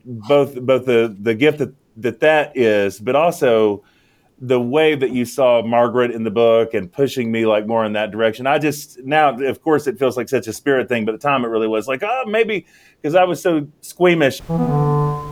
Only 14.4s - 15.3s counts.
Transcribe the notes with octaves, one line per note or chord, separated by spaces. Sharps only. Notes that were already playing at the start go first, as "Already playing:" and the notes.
E3
B3
D3